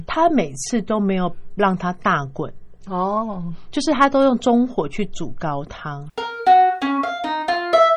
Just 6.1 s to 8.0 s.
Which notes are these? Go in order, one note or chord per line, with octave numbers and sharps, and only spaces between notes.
A#4
F#4
C#4
F5
D#4
F4
E5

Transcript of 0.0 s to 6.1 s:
他每次都没有让他大滚，哦就是他都用中火去煮高汤。